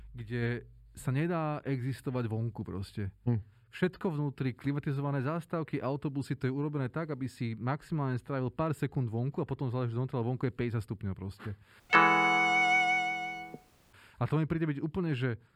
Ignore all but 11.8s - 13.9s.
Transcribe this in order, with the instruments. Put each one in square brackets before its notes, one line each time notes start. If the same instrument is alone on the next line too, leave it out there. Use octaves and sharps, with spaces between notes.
[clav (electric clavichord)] E3 G#3 A4 [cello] F#5